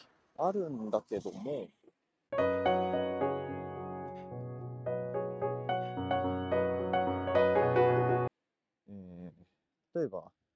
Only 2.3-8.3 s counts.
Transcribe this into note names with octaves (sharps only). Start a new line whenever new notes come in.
C#5
F#2 B4 D#5
F#3 C#5 F#5
F#2 B4 D#5
C#3 G#4 C#5
F#2
F#3
F#3
B2
B2
F#3 B4 D#5
F#3 G#4 C#5
B2 G#4 C#5
F#3 C#5 F#5
F#2
C#5 F#5
F#2
F#3 B4 D#5
F#3
C#5 F#5
F#2
C#5
F#3 B4 D#5
G#4 C#5
B2
F#4 B4
B2
F#4
F#4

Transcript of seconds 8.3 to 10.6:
えー、例えば